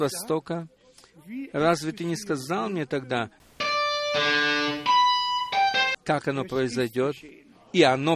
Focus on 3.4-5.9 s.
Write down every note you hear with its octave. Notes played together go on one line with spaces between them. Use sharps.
D5
D3
B5
G5
C5